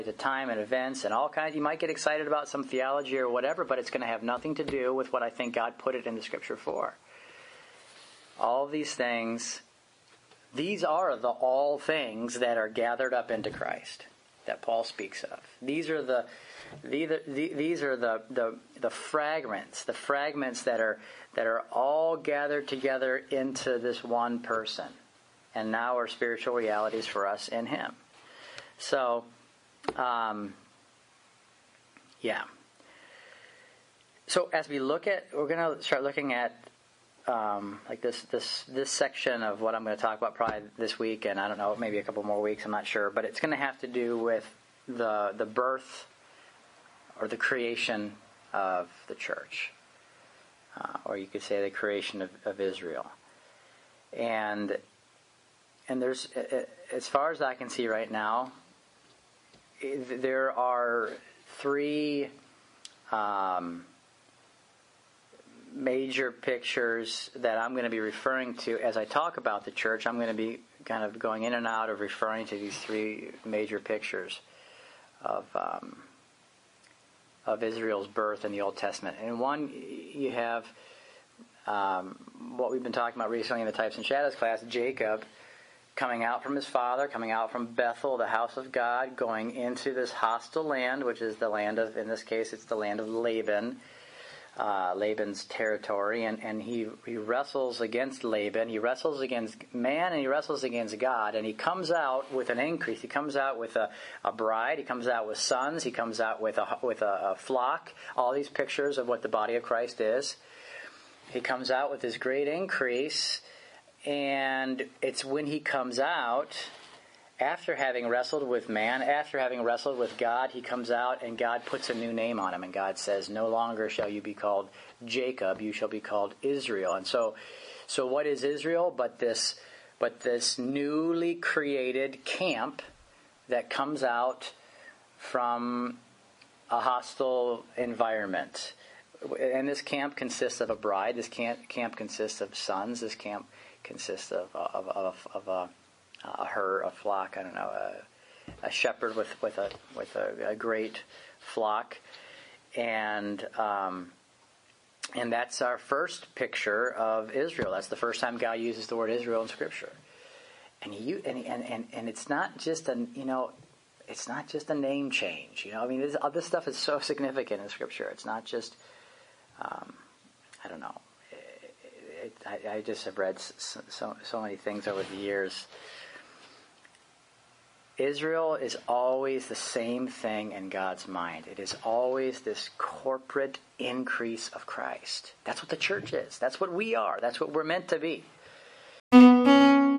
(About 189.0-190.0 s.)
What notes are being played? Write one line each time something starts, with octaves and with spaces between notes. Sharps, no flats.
B3
C#4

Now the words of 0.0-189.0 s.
it to time and events and all kinds. You might get excited about some theology or whatever, but it's going to have nothing to do with what I think God put it in the Scripture for. All these things, these are the all things that are gathered up into Christ that Paul speaks of. These are the these are, the, the, the fragments, the fragments that are that are all gathered together into this one person and now are spiritual realities for us in Him. So, um, yeah. So as we look at, we're going to start looking at um, like this this this section of what I'm going to talk about probably this week, and I don't know, maybe a couple more weeks. I'm not sure, but it's going to have to do with the the birth or the creation of the church, uh, or you could say the creation of, of Israel, and and there's, as far as I can see right now, there are three um, major pictures that I'm going to be referring to as I talk about the church. I'm going to be kind of going in and out of referring to these three major pictures of um, of Israel's birth in the Old Testament. And one, you have um, what we've been talking about recently in the Types and Shadows class, Jacob coming out from his father, coming out from Bethel, the house of God, going into this hostile land, which is the land of, in this case, it's the land of Laban, uh, Laban's territory, and, and he, he wrestles against Laban, he wrestles against man, and he wrestles against God, and he comes out with an increase. He comes out with a, a bride, he comes out with sons, he comes out with a, with a, a flock, all these pictures of what the body of Christ is. He comes out with this great increase and it's when he comes out, after having wrestled with man, after having wrestled with God, he comes out and God puts a new name on him. And God says, No longer shall you be called Jacob, you shall be called Israel. And so, so what is Israel but this, but this newly created camp that comes out from a hostile environment? And this camp consists of a bride. This camp, camp consists of sons. This camp consists of of, of, of a, a herd, a flock. I don't know, a, a shepherd with with a with a, a great flock, and um, and that's our first picture of Israel. That's the first time God uses the word Israel in Scripture, and he and and and, and it's not just a you know. It's not just a name change, you know. I mean, this, this stuff is so significant in Scripture. It's not just, um, I don't know, I, I, just have read so, so, so many things over the years. Israel is always the same thing in God's mind. It is always this corporate increase of Christ. That's what the church is. That's what we are. That's what we're meant to be.